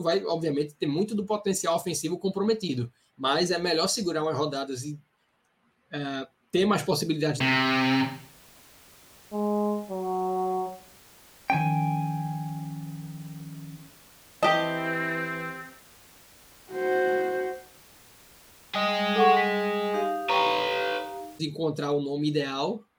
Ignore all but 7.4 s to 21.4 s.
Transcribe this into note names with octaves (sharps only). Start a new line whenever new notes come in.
C3
G#3
F#3
D#3 F3 C#4 G5 G#5
E3 C4 G4 D#5 A5
F#4 C5
G3 G#4 D#5
A4 F#5 C#6
B6
D#4 G4 F5
B4 C#5 G5 A#5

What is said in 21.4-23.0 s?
de encontrar o nome ideal